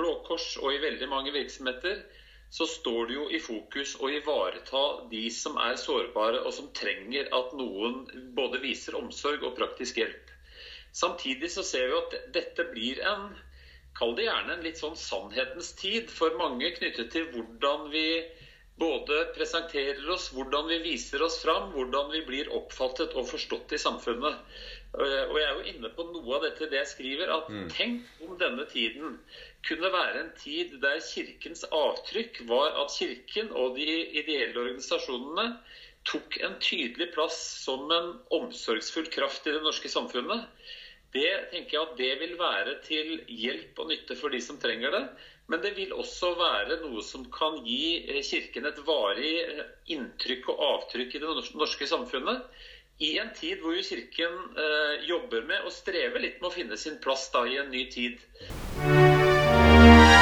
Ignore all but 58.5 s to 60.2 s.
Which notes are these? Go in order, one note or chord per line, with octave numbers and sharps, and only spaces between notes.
D3 F#4
D5
D#2 A#3 A#4
G5 A#5 B5 F6 G#6 A#6